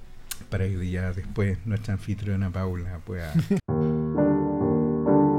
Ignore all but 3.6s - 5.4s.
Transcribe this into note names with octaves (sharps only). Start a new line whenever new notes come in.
D#2
D3 G3 D4
D#2
D3 G3 D4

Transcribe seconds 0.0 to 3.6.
para que ya después nuestra anfitriona Paula pueda